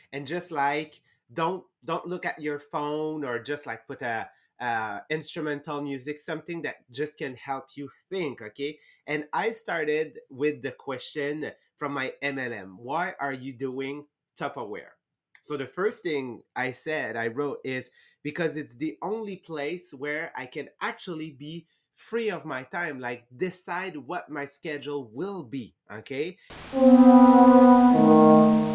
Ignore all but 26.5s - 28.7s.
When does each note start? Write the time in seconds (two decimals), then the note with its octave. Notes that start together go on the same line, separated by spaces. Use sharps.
26.75 B3 C4
27.93 D#3 A3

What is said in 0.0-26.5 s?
and just like don't don't look at your phone or just like put a uh, instrumental music something that just can help you think okay and i started with the question from my mlm why are you doing tupperware so the first thing I said, I wrote is because it's the only place where I can actually be free of my time, like decide what my schedule will be, okay?